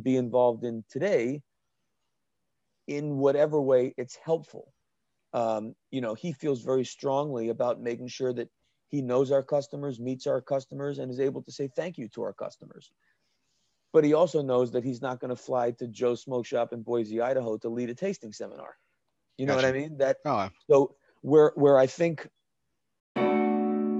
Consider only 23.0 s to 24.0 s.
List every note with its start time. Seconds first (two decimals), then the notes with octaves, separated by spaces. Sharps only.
23.16 B2 A3 D4 F#4